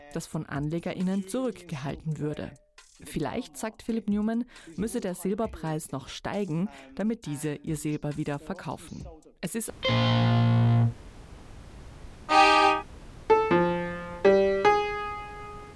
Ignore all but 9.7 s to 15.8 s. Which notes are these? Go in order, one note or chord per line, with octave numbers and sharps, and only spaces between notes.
A#2 C5
D#4 G4 G#5
A4
F3
G3
G#4